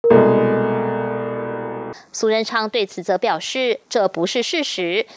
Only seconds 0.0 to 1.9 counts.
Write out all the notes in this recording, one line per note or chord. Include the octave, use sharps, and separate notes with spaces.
A#4
C2 B2 G#3 A4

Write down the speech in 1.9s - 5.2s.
苏贞昌对此则表示，这不是事实。